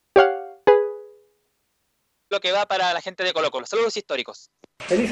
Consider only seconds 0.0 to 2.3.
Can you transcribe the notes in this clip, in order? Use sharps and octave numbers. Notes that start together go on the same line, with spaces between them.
G4 C#5 F5 F#5
G#4 B4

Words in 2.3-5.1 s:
lo que va para la gente de Colo Colo. Saludos históricos. Feliz